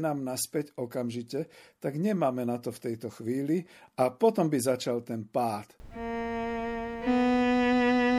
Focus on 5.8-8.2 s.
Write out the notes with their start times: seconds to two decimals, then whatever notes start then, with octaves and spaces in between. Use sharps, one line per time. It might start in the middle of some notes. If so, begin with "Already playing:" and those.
5.95 A#3
7.05 B3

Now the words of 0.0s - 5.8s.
nám naspäť okamžite, tak nemáme na to v tejto chvíli a potom by začal ten pád,